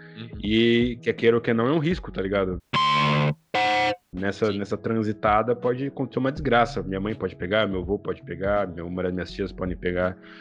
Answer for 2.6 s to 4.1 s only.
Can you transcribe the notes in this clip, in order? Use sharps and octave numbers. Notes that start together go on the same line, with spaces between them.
D2 C6
C5 F#5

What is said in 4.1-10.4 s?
Nessa, nessa transitada pode acontecer uma desgraça. Minha mãe pode pegar, meu avô pode pegar, uma das minhas tias podem pegar.